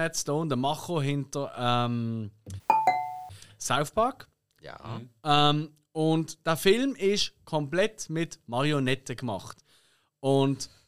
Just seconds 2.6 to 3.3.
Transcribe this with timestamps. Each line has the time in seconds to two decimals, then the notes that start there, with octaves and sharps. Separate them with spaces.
2.70 A5
2.87 F#5